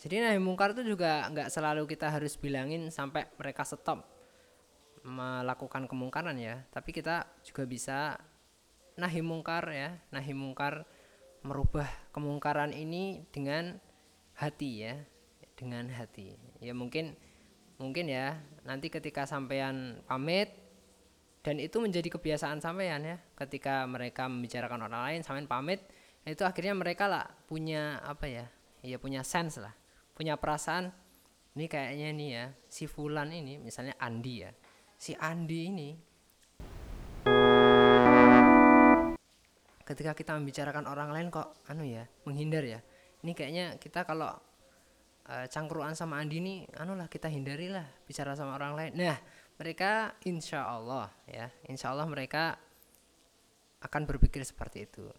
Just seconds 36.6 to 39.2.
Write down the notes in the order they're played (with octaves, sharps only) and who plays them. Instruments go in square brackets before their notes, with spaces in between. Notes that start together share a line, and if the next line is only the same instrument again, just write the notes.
[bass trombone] B2 [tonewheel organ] G#4
[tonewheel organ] B3 D4
[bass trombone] E4